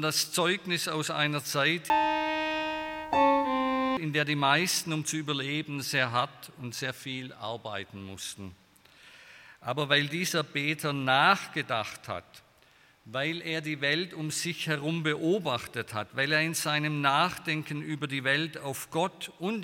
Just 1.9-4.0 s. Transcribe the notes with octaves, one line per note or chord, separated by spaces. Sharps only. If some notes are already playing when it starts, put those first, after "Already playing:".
Already playing: D#4 A5
C#4 A5
C4